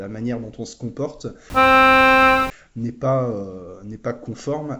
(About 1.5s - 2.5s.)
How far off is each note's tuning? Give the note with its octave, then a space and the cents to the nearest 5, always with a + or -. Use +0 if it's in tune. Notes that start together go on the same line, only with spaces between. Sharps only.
C4 +10